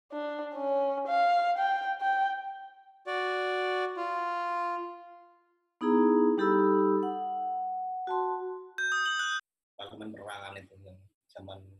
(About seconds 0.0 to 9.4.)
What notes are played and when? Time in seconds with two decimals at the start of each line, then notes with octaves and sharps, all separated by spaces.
0.12 D4
0.55 C#4
1.08 F5
1.58 G5
2.01 G5
3.07 F#4 D5
3.97 F4
5.81 B3 D#4 E4 G#4 A#5
6.38 G3 D#4 G4 A4 B5 E6
7.03 F#5
8.07 F#4 A5 C6
8.78 G6
8.92 D#6
9.06 F#7
9.19 F#6